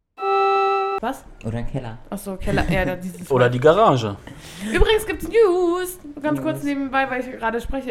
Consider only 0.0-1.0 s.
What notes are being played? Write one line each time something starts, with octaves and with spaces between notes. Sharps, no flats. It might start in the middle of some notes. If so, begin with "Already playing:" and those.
G4 E6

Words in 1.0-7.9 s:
Was? oder im Keller. Achso, Keller. Ja, da dieses Oder die Garage. Übrigens gibt's News. Ganz News. kurz nebenbei, weil ich gerade spreche.